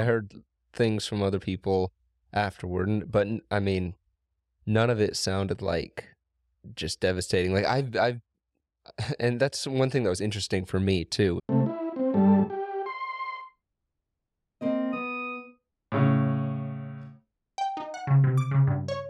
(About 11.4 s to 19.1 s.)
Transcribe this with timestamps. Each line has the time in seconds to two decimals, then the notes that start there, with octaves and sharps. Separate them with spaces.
11.49 C3 A3
11.66 E4
11.96 C4
12.14 G2 G3 A4
12.50 G4
12.86 C6
14.61 A#3 C4 D#5
14.93 B3 D#6
15.92 A2 C#3
17.58 G5
17.77 D#4
17.94 F#5
18.07 C#3
18.24 C3
18.37 D6
18.51 C#3
18.67 G2
18.88 C#5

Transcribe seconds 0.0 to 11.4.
I heard things from other people afterward, but I mean, none of it sounded like just devastating. Like I've, I've, and that's one thing that was interesting for me too.